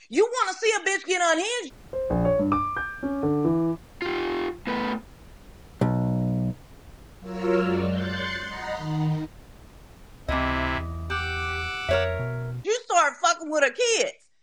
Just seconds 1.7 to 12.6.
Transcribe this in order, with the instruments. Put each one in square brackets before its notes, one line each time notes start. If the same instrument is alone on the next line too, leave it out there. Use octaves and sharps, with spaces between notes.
[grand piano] C5
A#1
C#5
G2
D6
G6
C#4
D3
E3
[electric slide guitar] F4 G4
A2 A3 B3 B4
[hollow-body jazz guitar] B1
[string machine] F#3 F4 A#4 C#5 E6 F6
F#2 F#3 G#3 D5
C6 F#6 G6 A6 C7 C#7
D#5 F#5 A#5 B5
D#3
[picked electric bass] C#2 C4 [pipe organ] C3 E4 [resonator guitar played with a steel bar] E3 D#5
[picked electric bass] E2
[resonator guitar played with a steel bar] G4 [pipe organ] F#5 D6 E6
[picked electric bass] F2 [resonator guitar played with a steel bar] A#4 C#5 E5
[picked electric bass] B2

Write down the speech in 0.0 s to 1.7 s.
You want to see a bitch get unhinged?